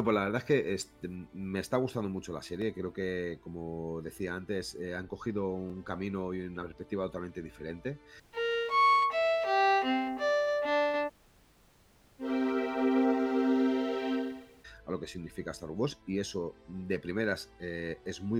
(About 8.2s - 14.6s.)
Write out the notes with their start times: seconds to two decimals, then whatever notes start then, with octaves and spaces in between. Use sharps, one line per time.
8.34 A#4
8.71 C#6
9.12 E5
9.46 G4
9.84 C4
10.19 D5
10.63 D4
12.18 C4 G4 A#4 E5 G5